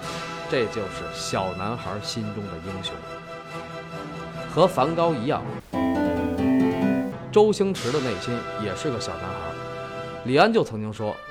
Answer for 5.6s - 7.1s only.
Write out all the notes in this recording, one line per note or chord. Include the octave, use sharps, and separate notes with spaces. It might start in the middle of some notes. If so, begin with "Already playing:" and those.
F2 C4 E4
B3 D4
F2
B3 D4
C3 A3 C4
F3 A3
C3
G3 B3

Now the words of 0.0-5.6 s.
这就是小男孩心中的英雄。和梵高一样，